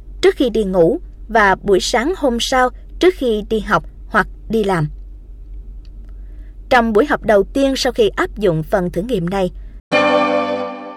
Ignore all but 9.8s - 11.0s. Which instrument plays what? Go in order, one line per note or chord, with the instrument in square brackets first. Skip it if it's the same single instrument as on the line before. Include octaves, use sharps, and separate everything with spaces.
[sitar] G2 B3 D5